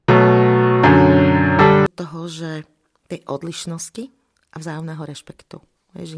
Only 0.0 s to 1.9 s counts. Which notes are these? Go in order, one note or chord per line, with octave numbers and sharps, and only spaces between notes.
B2 F#3 A3
F#2 D3 F#3
D3 G3 D4 A4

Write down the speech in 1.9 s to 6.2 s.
toho, že tej odlišnosti a vzájomného rešpektu. Že